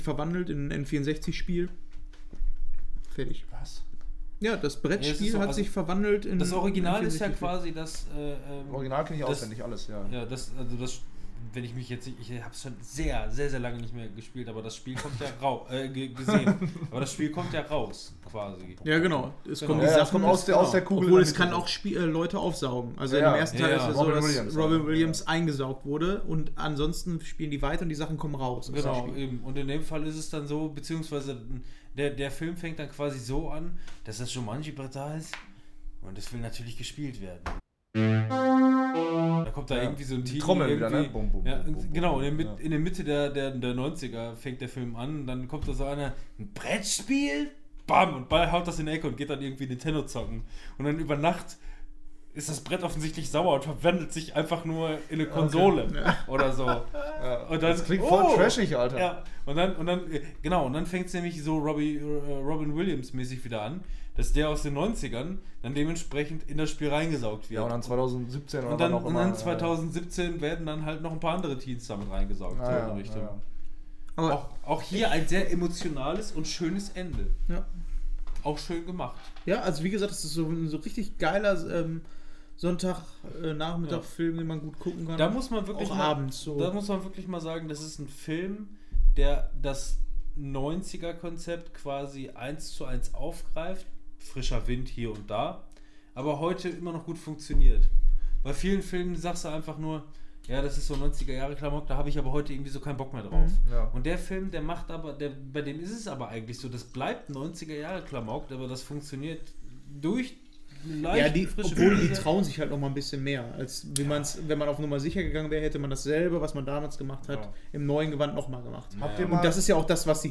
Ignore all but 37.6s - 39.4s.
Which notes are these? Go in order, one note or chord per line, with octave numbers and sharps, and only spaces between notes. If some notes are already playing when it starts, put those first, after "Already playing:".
A2
C4
E3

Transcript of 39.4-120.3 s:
da kommt da Ja, irgendwie so ein die Teenie Trommel wieder, ne? Bum, bum, ja, bum, und bum, genau, in der, ja. Mit, in der Mitte der, der, der 90er fängt der Film an. Dann kommt da so einer, ein Brettspiel? Bam! Und Ball haut das in die Ecke und geht dann irgendwie Nintendo zocken. Und dann über Nacht ist das Brett offensichtlich sauer und verwandelt sich einfach nur in eine Konsole oder so. Und dann, Das klingt voll trashig, Alter. Ja, und dann, und dann, äh, genau, und dann fängt es nämlich so Robbie, äh, Robin Williams mäßig wieder an, dass der aus den 90ern dann dementsprechend in das Spiel reingesaugt wird. Ja, und dann 2017 oder und dann, auch und immer, dann äh, 2017 werden dann halt noch ein paar andere Teens damit reingesaugt, so ja, in ja, der Richtung. ja. Aber Auch, auch hier ein sehr emotionales und schönes Ende. ja. Auch schön gemacht. ja, also wie gesagt, es ist so ein so richtig geiler ähm, Sonntag-Nachmittag-Film, den man gut gucken kann. Da muss man wirklich Auch mal, abends so. Da muss man wirklich mal sagen, das ist ein Film, der das 90er-Konzept quasi eins zu eins aufgreift. Frischer Wind hier und da. Aber heute immer noch gut funktioniert. Bei vielen Filmen sagst du einfach nur, ja, das ist so 90er Jahre Klamauk, da habe ich aber heute irgendwie so keinen Bock mehr drauf. Mhm. Ja. Und der Film, der macht aber, der, bei dem ist es aber eigentlich so, das bleibt 90er Jahre Klamauk, aber das funktioniert durch leicht ja, die, frische obwohl die Bilder. trauen sich halt noch mal ein bisschen mehr, als wie man's, wenn man auf Nummer sicher gegangen wäre, hätte man dasselbe, was man damals gemacht hat, Ja. im neuen Gewand noch mal gemacht. Habt Ja. ihr mal, Und das ist ja auch das, was die